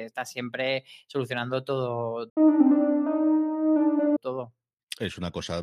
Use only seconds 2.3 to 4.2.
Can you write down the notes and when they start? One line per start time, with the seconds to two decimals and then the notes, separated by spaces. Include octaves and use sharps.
2.37 D#4
2.48 D4
2.60 C4
2.71 D4
3.06 D#4
3.76 D4
3.99 D4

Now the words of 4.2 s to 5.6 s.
todo es una cosa,